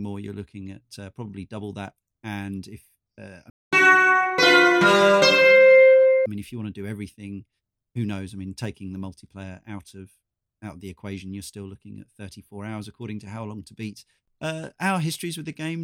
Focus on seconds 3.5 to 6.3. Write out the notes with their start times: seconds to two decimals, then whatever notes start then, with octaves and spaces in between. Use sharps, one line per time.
3.73 F#4
4.38 F4 B4
4.81 G3
5.22 C5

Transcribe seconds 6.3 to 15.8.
mean, if you want to do everything, who knows? I mean, taking the multiplayer out of out of the equation, you're still looking at 34 hours, according to How Long to Beat. Uh, our histories with the game.